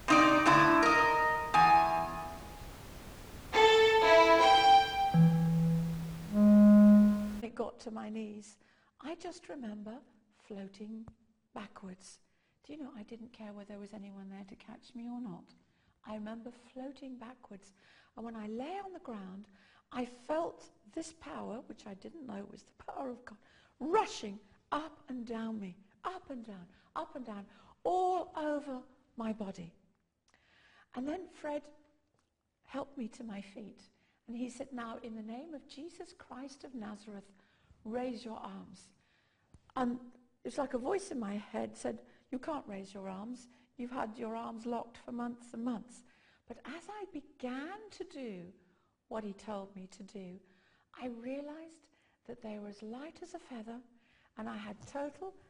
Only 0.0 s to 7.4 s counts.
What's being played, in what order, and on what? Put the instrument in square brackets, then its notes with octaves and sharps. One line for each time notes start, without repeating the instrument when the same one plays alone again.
[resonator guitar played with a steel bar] C3 D#4 D5
A2 D3 E4
A#4 D#5
E2 G#5
[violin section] A4
E4
G5
[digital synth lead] E3
[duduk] G#3